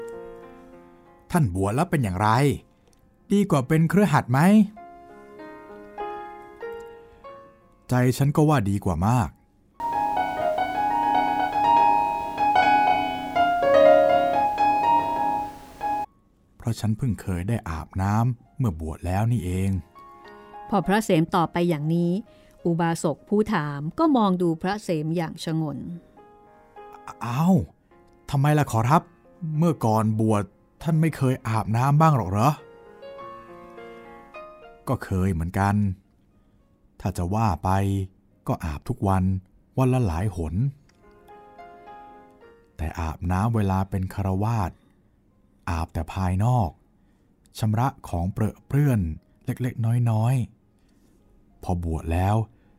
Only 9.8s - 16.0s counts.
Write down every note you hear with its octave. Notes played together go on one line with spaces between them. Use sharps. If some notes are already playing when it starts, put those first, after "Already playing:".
Already playing: A#5
G#5
F#5
D#5
F5
F#5
G#5
A#5
G#5
F#5
G#5
F#5
G#5
A#5
G#5
G#5
F#5
G#5
F#5
F5
C#5
D#5
F5
F5
G#5
G#5
A#5
A#5
G#5
G#5